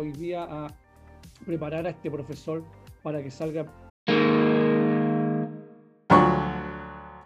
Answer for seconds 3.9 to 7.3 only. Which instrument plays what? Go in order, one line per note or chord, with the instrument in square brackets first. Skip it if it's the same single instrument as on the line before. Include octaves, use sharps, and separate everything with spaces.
[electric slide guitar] D#3 G#3 A#3
[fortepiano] D2 F3 F#3 D4 C#6